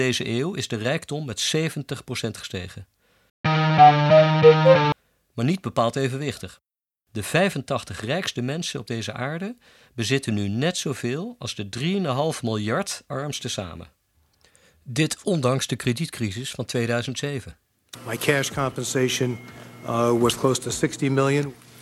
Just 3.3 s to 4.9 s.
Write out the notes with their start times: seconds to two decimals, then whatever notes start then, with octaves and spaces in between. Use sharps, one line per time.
3.45 D#3
3.78 D3 F#5
4.10 D#3 D#5
4.42 D#3 A#4
4.65 C5
4.75 D3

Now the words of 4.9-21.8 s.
Maar niet bepaald evenwichtig. De 85 rijkste mensen op deze aarde bezitten nu net zoveel als de 3,5 miljard armsten samen. Dit ondanks de kredietcrisis van 2007. My cash compensation uh, was close to 60 million,